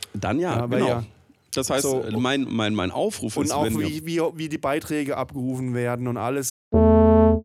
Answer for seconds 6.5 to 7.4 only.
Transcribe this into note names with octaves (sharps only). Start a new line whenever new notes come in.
E2 A3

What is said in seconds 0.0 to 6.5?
Dann ja, Ja, aber genau. ja. Das heißt, So, mein, mein, mein Aufruf Und ist, auch wenn wir- wie, wie, wie die Beiträge abgerufen werden und alles.